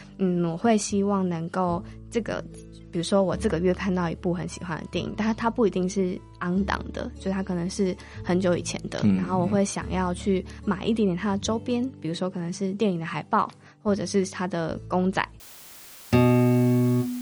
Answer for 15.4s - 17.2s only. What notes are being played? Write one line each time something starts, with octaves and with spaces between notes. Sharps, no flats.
B2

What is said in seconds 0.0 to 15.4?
嗯，我会希望能够这个，比如说我这个月看到一部很喜欢的电影，但它它不一定是 on 档的，就它可能是很久以前的。然后我会想要去买一点点它的周边，比如说可能是电影的海报，或者是它的公仔。